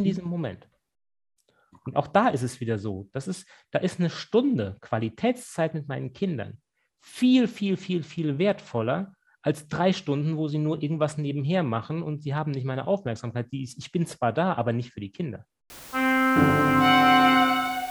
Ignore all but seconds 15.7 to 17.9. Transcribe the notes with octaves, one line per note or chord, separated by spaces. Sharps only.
C4
G#1 D3 F3
F#5